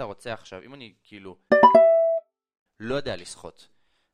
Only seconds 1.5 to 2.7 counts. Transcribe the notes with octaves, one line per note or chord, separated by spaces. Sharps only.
D5
B5
E5